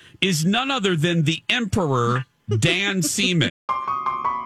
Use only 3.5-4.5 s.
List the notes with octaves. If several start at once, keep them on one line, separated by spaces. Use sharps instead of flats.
C6 D6
C#6 D#6
C6 D6
B5 C#6